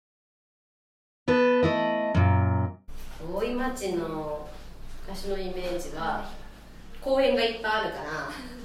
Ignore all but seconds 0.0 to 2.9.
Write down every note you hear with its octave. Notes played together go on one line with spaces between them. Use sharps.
B3 A4 B4
A3 E4 D#5
F#2 A#2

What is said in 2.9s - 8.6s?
大井町の昔のイメージは公園がいっぱいあるから